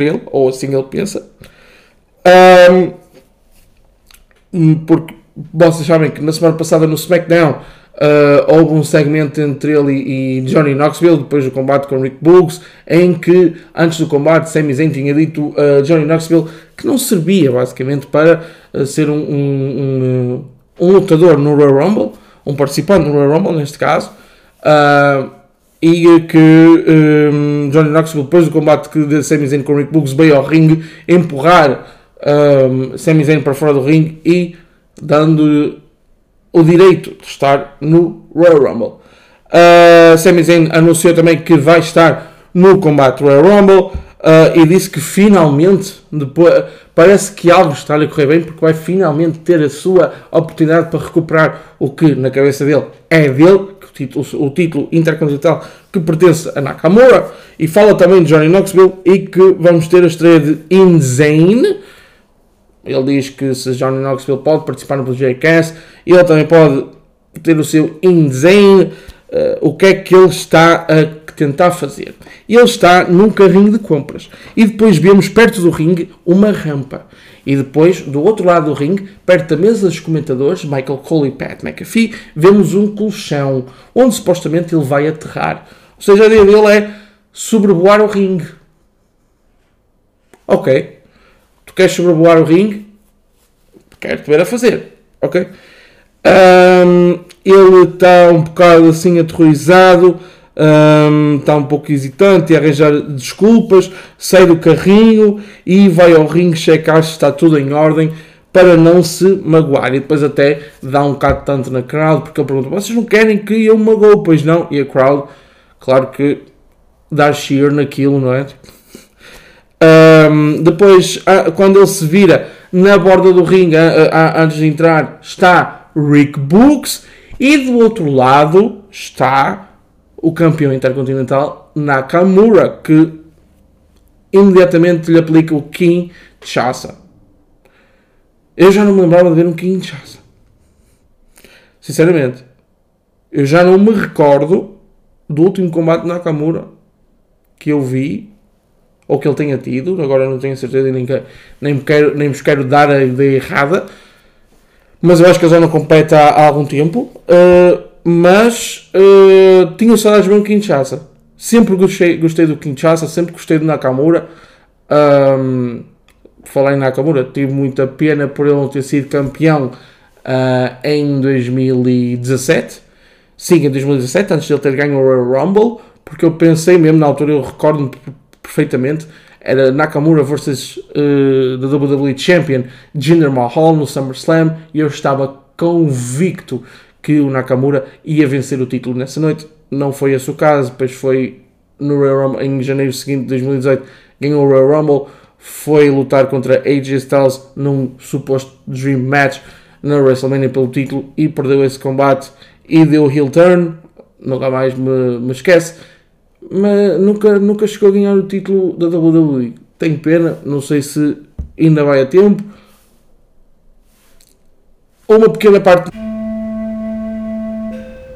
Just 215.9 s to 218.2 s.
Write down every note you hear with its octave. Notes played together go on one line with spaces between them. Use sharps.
A3
C5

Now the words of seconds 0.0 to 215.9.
ele, ou assim ele pensa. Um, porque vocês sabem que na semana passada no SmackDown uh, houve um segmento entre ele e, Johnny Knoxville depois do combate com Rick Boogs, em que antes do combate Sami Zayn tinha dito a uh, Johnny Knoxville que não servia basicamente para uh, ser um, um, um, um, lutador no Royal Rumble, um participante no Royal Rumble neste caso. E que um, Johnny Knoxville, depois do combate que de Sami Zayn com Rick Boogs, veio ao ringue empurrar um, Sami Zayn para fora do ringue e dando o direito de estar no Royal Rumble. Uh, Sami Zayn anunciou também que vai estar no combate Royal Rumble. Uh, e disse que finalmente, depois, parece que algo está a correr bem, porque vai finalmente ter a sua oportunidade para recuperar o que na cabeça dele é dele, o título, o título intercontinental que pertence a Nakamura. E fala também de Johnny Knoxville e que vamos ter a estreia de Insane. Ele diz que se Johnny Knoxville pode participar no Jackass, ele também pode ter o seu Insane. Uh, o que é que ele está a tentar fazer. Ele está num carrinho de compras. E depois vemos perto do ringue uma rampa. E depois, do outro lado do ringue, perto da mesa dos comentadores, Michael Cole e Pat McAfee, vemos um colchão, onde supostamente ele vai aterrar. Ou seja, a ideia dele é sobrevoar o ringue. Ok. Tu queres sobrevoar o ringue? Quero-te ver a fazer. Ok? Um, ele está um bocado assim aterrorizado está um pouco hesitante e arranjar desculpas, sai do carrinho e vai ao ringue checar se está tudo em ordem para não se magoar. E depois até dá um bocado tanto na crowd, porque ele pergunta: vocês não querem que eu magoe? Pois não. E a crowd, claro que dá cheer naquilo, não é? Um, depois, quando ele se vira na borda do ringue, antes de entrar, está Rick Books. E do outro lado está o campeão intercontinental Nakamura, que imediatamente lhe aplica o Kinshasa. Eu já não me lembrava de ver um Kinshasa. Sinceramente, eu já não me recordo do último combate de Nakamura que eu vi ou que ele tenha tido. Agora não tenho certeza e nem, nem, quero, nem vos quero dar a ideia errada. Mas eu acho que ele já não compete há, há algum tempo. Uh, mas uh, tinha saudades bem do Kinshasa. Sempre gostei, gostei do Kinshasa, sempre gostei do Nakamura. Um, em Nakamura, tive muita pena por ele não ter sido campeão uh, em 2017. Sim, em 2017, antes de ele ter ganho o Royal Rumble, porque eu pensei mesmo na altura, eu recordo-me perfeitamente, era Nakamura versus uh, the WWE Champion Jinder Mahal no SummerSlam e eu estava convicto que o Nakamura ia vencer o título nessa noite. Não foi esse o caso, depois foi no Royal Rumble, em janeiro seguinte de 2018, ganhou o Royal Rumble, foi lutar contra AJ Styles num suposto Dream Match na WrestleMania pelo título e perdeu esse combate e deu heel turn, nunca mais me, me esquece, mas nunca, nunca chegou a ganhar o título da WWE. Tenho pena, não sei se ainda vai a tempo uma pequena parte de